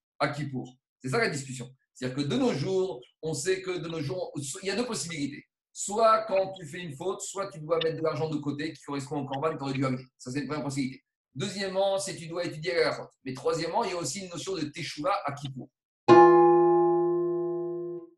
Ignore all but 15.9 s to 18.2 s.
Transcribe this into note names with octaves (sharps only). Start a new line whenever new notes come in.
E3 F4 G#5